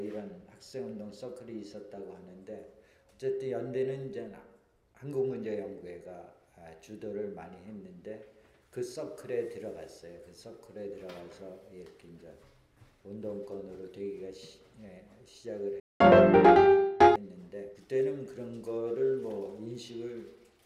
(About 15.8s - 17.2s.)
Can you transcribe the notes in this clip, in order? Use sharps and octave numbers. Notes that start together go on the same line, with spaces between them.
G1 G2 F3 C#5 F5
C5 E5
G4 A#4
F4 G#4
G4
F4 G#4